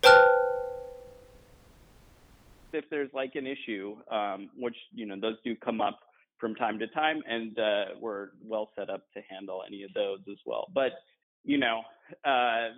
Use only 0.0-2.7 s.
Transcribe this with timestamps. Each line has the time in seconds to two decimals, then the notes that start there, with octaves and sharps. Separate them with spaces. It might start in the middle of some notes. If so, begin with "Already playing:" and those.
0.03 B4 C5 G5 A5 F6 F#6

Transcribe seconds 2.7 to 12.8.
if there's like an issue, um, which you know those do come up from time to time, and uh, we're well set up to handle any of those as well. But you know, uh,